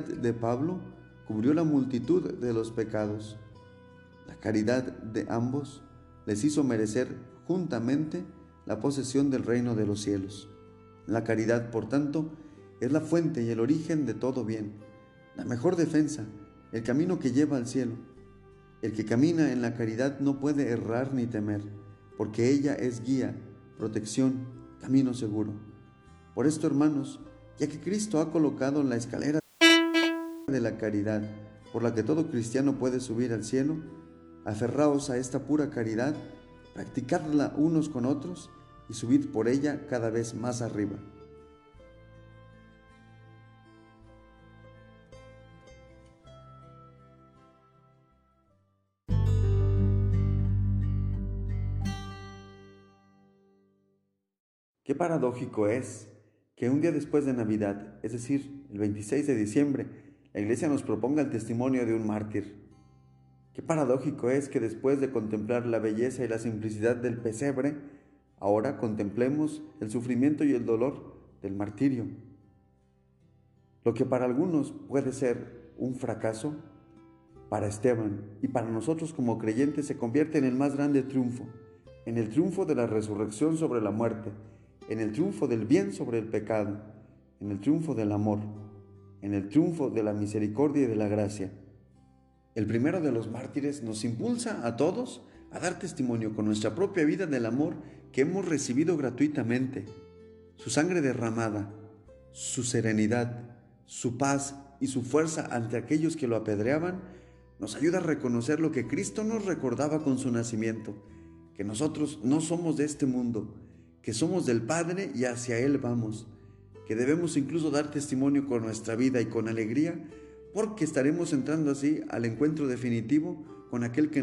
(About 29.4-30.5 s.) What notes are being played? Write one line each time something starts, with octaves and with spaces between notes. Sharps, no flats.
E4
E4